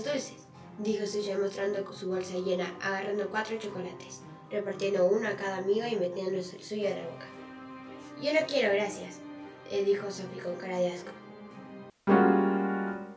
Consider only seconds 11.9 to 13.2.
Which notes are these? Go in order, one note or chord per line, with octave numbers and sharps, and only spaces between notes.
G3 G#3 A#3 C#4 F4 F#4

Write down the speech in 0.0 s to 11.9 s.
dulces, dijo Sujay mostrando su bolsa llena, agarrando cuatro chocolates, repartiendo uno a cada amigo y metiendo el suyo en la boca. Yo no quiero, gracias, eh, dijo Sophie con cara de asco.